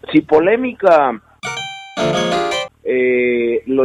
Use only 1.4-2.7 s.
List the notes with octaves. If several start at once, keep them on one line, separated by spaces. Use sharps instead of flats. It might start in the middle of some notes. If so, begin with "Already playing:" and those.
A#4 F#5 D6
G5
D3 F3 A3 A#3 D4
F3 G#3 A#3 C#5
D4 F4 G4 G#4
C5 D5 G5 B5 C6